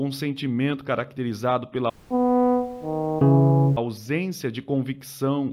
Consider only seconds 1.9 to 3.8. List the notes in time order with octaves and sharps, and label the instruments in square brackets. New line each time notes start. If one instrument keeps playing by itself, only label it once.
[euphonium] B3
D#3
[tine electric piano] C#3 [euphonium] E3